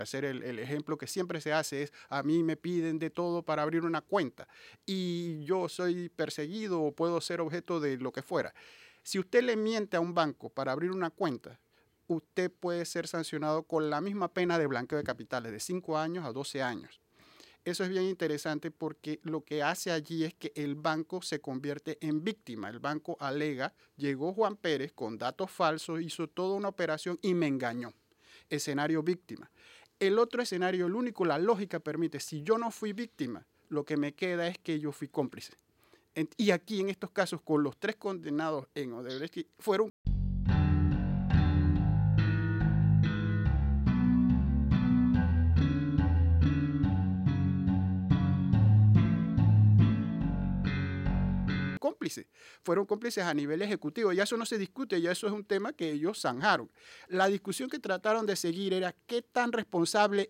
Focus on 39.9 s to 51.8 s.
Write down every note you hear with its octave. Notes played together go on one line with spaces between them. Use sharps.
F#1
E2 D3 F#3
F#1
E2 D3 F#3
G#1
G#2 E3
G#1
G#2 E3
C#2
B2 F#3 B3
C#2
B2 F#3 B3
E2
D3 A3 C#4
E2
D3 A3 C#4
F#2
C#3 F#3 C#4
F#2
C#3 F#3 C#4
G#2
E3 A3 C#4
G#2
E3 A3 C#4
F#1
F#2 C#3
F#1
F#2 C#3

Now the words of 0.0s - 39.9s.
hacer el, ejemplo que siempre se hace, es a mí me piden de todo para abrir una cuenta y yo soy perseguido o puedo ser objeto de lo que fuera. Si usted le miente a un banco para abrir una cuenta, usted puede ser sancionado con la misma pena de blanqueo de capitales, de 5 años a 12 años. Eso es bien interesante porque lo que hace allí es que el banco se convierte en víctima. El banco alega, llegó Juan Pérez con datos falsos, hizo toda una operación y me engañó. Escenario víctima. El otro escenario, el único, la lógica permite, si yo no fui víctima, lo que me queda es que yo fui cómplice y aquí en estos casos con los tres condenados en Odebrecht fueron